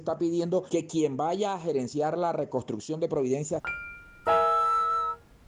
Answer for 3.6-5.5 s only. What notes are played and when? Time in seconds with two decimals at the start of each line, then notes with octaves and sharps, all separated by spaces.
3.65 F6 D7
4.27 A#4 E5 G#5 E6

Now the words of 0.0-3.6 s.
está pidiendo que quien vaya a gerenciar la reconstrucción de Providencia